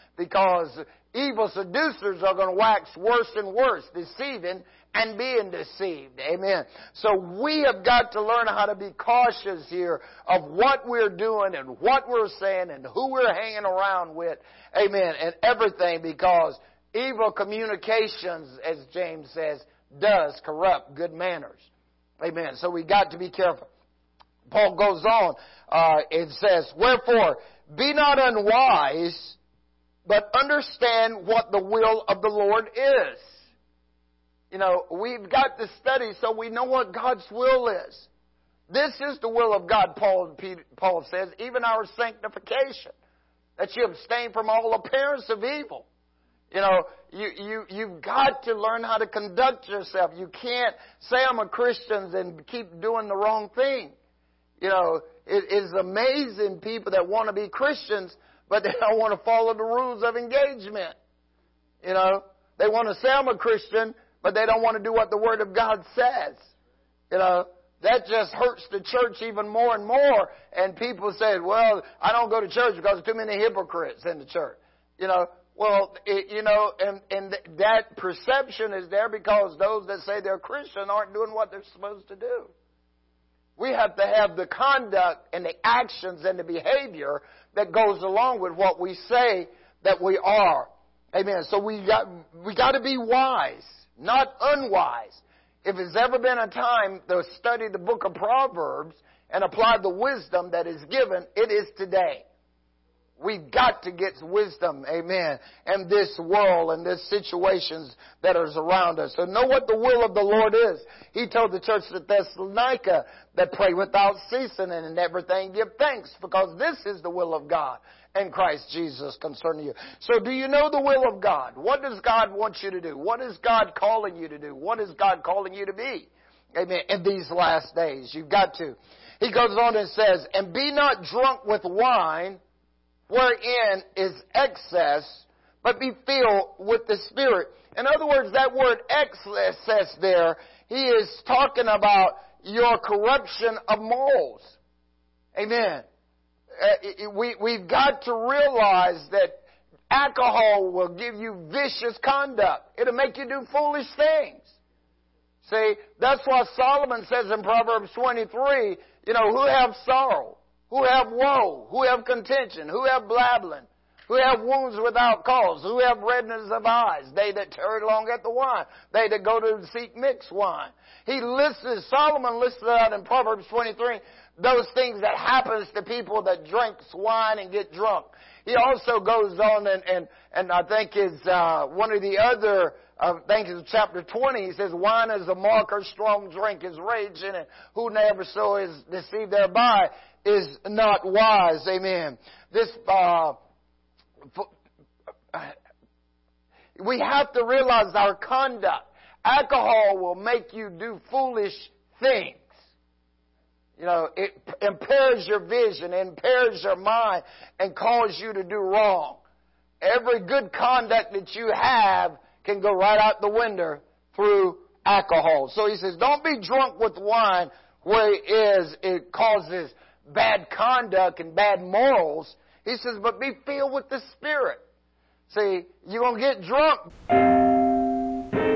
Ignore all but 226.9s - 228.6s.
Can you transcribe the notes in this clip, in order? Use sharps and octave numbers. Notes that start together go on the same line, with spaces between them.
C4 G4 D#5 F5
G#3 A#3 C4 D#4 G#4 A4